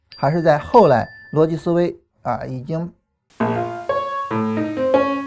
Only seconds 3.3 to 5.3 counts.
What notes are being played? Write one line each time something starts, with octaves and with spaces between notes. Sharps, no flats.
A#1
F4
C#5
A2
D#4
C4
C#4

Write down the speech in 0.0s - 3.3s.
还是在后来逻辑思维啊已经